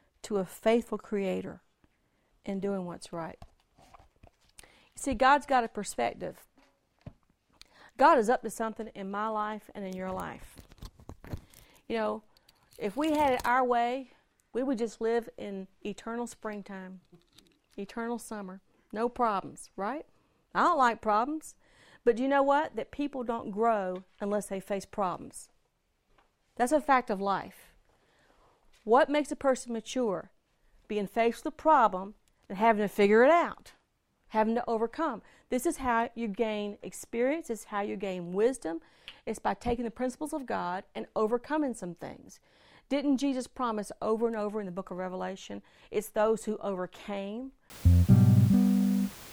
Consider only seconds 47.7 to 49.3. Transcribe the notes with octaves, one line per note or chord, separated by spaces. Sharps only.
F2
G#2 B2 F#3 G3
G3 B3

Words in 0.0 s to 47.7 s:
to a faithful creator in doing what's right." You see, God's got a perspective. God is up to something in my life and in your life. You know, if we had it our way, we would just live in eternal springtime, eternal summer, no problems, right? I don't like problems. But you know what? That people don't grow unless they face problems. That's a fact of life. What makes a person mature? Being faced with a problem and having to figure it out having to overcome. This is how you gain experience, it's how you gain wisdom. It's by taking the principles of God and overcoming some things. Didn't Jesus promise over and over in the book of Revelation? It's those who overcame